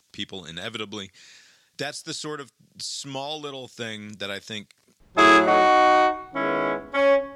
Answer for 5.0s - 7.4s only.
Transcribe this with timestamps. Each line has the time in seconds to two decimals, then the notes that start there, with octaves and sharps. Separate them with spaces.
5.17 A2 F#3 A3 E4 G#4
5.46 D#4 F#4
6.34 D#3 G#3 B3 C#4 E4
6.94 C#4